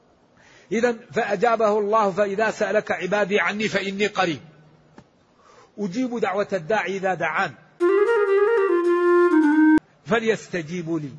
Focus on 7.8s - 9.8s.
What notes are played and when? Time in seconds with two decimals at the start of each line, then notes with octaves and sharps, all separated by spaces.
7.81 F4
7.89 G4
7.98 G#4
8.06 A#4
8.16 G#4
8.26 G4
8.38 G#4
8.47 A#4
8.58 G4
8.69 F4
8.84 F4
9.31 D#4
9.42 D4
9.52 D#4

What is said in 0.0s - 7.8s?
إذا فأجابه الله فإذا سألك عبادي عني فإني قريب. أجيب دعوة الداعي إذا دعان